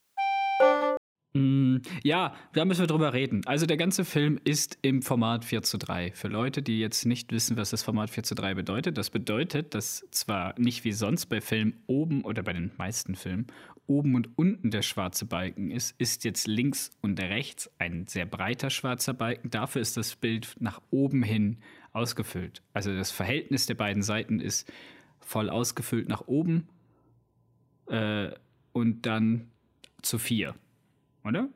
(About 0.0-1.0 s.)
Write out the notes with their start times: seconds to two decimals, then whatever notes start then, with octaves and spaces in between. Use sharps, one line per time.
0.17 G5
0.60 D4 C5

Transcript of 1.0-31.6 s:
Mm, Ja, da müssen wir drüber reden. Also der ganze Film ist im Format 4 zu 3. Für Leute, die jetzt nicht wissen, was das Format 4 zu 3 bedeutet, das bedeutet, dass zwar nicht wie sonst bei Filmen oben oder bei den meisten Filmen oben und unten der schwarze Balken ist, ist jetzt links und rechts ein sehr breiter schwarzer Balken. Dafür ist das Bild nach oben hin ausgefüllt. Also das Verhältnis der beiden Seiten ist voll ausgefüllt nach oben äh, und dann zu vier. Oder?